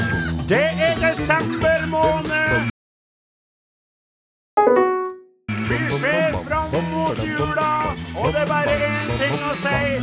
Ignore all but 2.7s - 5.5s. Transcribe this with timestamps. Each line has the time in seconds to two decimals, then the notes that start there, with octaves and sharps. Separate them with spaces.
4.57 G#4
4.67 B3
4.76 F#4